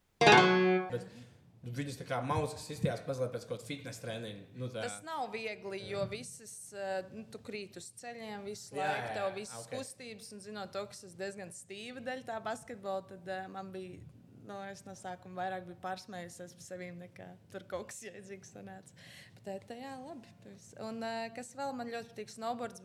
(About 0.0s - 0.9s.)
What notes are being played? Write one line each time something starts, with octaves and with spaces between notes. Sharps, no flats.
A#3
G#3
B2
F#3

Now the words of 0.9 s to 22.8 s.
Bet Viņas tā kā mausas izstījās mazliet pēc kaut kāda fitnesa treniņa. Nu, tā. Tas nav viegli, jo visas, uh, nu, tu krīt uz ceļiem visu Jā, laiku, tev visas ok. okay. kustības, un zinot to, ka es esmu diezgan stīva daļa tā basketbola, tad uh, man bija. Nu, es no sākuma vairāk biju pārsmējusies par sevi, nekā tur kaut kas jēdzīgs sanāca. Bet tā, tā jā, labi. Un uh, kas vēl man ļoti patīk, snowboards.